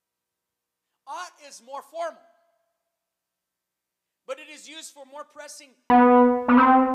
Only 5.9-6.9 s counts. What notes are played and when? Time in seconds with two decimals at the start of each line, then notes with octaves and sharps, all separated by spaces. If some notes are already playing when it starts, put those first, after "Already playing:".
Already playing: B3
6.48 B3
6.57 C4